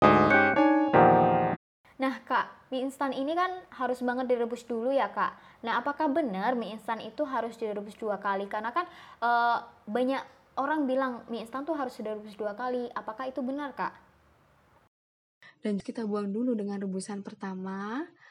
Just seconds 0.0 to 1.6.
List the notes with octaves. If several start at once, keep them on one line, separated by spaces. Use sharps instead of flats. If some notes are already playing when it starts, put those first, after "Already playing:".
D2 G#2 D#5 G#5 D#6
C#4 G4 F#6 G6 C#7
D4 D#4 C#5 G#5
E2 A#2 D#3 F3 G4 C5 F#5